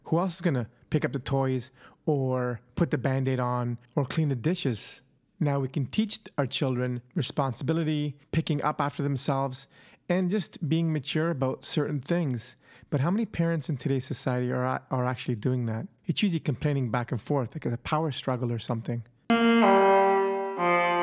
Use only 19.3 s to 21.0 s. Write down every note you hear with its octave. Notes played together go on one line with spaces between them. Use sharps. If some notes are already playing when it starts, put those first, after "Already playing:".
Already playing: A#3
G3
F3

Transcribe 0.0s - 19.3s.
Who else is going to pick up the toys or put the band aid on or clean the dishes? Now we can teach our children responsibility, picking up after themselves, and just being mature about certain things. But how many parents in today's society are, are actually doing that? It's usually complaining back and forth, like a power struggle or something.